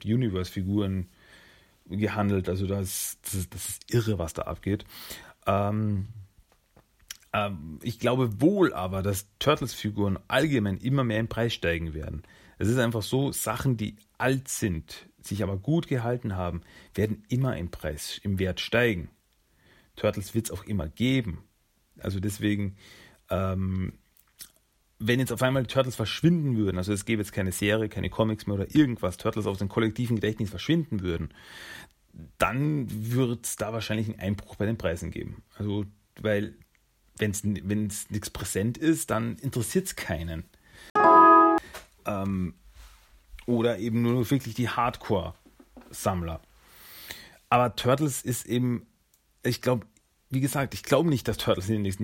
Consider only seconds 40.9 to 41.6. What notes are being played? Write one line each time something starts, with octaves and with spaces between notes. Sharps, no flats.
E4 F#4 G#4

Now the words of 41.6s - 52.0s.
Ähm, oder eben nur wirklich die Hardcore-Sammler. Aber Turtles ist eben, ich glaube, wie gesagt, ich glaube nicht, dass Turtles in den nächsten